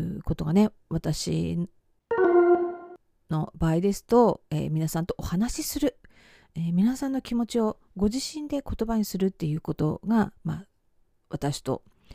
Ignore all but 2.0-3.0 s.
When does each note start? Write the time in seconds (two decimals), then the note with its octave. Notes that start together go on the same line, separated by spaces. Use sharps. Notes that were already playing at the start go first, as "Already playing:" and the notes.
2.11 A#4
2.18 F#4
2.24 F4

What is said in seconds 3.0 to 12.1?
の場合ですと、えー、皆さんとお話しする、えー、皆さんの気持ちをご自身で言葉にするっていうことが、まあ私と、